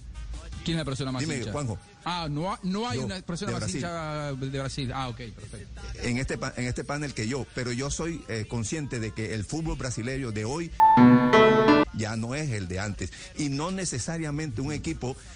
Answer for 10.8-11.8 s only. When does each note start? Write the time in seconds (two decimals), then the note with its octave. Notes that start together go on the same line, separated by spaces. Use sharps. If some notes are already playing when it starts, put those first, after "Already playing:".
Already playing: A5
10.97 B2
11.33 A3
11.68 D4